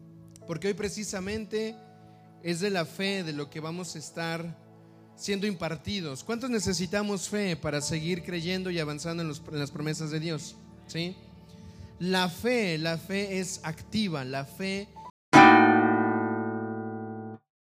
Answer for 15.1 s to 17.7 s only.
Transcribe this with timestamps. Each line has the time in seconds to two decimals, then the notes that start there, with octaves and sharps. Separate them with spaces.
15.33 A2 A#3 D#4 F#4 D5 G5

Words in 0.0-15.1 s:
porque hoy precisamente es de la fe de lo que vamos a estar siendo impartidos. ¿Cuántos necesitamos fe para seguir creyendo y avanzando en, las promesas de Dios? ¿Sí? La fe, la fe es activa, la fe